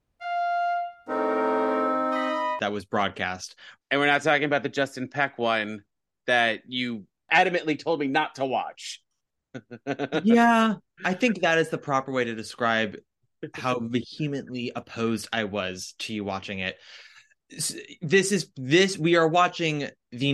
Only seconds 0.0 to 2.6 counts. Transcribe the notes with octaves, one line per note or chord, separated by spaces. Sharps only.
F5
A2 C4 C#4 D#4 A#4
D#5 B5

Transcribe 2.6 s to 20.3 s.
that was broadcast. And we're not talking about the Justin Peck one that you adamantly told me not to watch. yeah, I think that is the proper way to describe how vehemently opposed I was to you watching it. This is this we are watching the